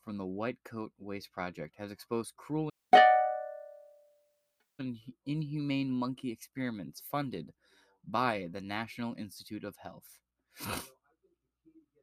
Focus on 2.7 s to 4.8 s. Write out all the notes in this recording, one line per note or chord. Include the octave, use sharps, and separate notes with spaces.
D5 D#5 F#5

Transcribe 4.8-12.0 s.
and inhumane monkey experiments funded by the National Institute of Health.